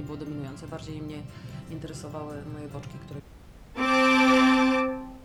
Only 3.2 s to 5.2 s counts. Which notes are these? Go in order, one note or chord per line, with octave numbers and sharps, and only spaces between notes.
C4 A5 D6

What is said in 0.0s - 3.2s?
było dominujące. Bardziej mnie interesowały moje boczki, które